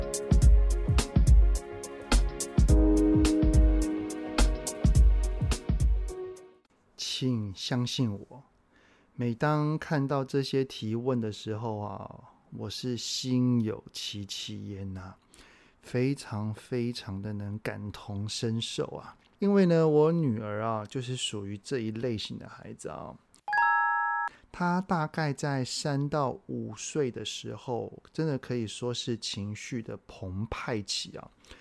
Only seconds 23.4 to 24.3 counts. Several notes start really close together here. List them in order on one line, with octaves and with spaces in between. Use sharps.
G#5 G#6 A#5 E6